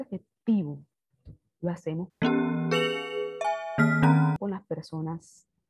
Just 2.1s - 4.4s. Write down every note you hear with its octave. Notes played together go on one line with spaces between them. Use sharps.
E3 B3 C#4 G4
G#4 B4 C#7 F7 F#7
E5 G#5
D#3 A#3 F6 B6
D#3 C4 C#4 A#5